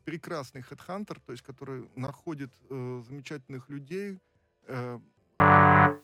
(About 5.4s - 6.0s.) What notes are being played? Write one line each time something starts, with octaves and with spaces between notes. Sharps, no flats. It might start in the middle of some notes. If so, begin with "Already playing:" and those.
Already playing: G2 D3 F#3